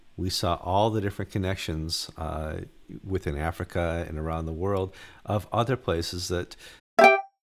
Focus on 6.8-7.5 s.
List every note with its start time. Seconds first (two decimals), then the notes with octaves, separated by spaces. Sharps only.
6.99 E5
7.01 G4
7.04 G5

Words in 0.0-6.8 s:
we saw all the different connections uh, within Africa and around the world of other places that